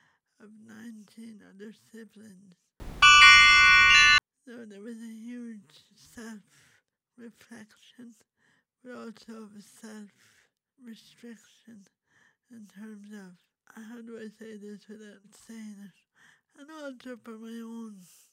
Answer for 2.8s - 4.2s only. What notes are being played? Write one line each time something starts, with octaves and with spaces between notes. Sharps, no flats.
C#6 D6 F#6 D7 E7 F#7
C#6 F#6 A#6 C7 D7
A6 E7 F7